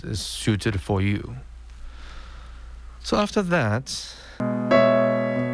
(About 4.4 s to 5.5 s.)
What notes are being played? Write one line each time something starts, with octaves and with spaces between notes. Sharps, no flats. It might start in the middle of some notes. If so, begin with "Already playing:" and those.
Already playing: B2 G#3
B2 G#3 C#5 E5
B2